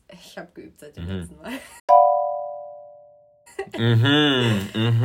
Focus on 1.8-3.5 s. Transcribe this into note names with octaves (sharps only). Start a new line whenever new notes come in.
D5 F5 F#5 B5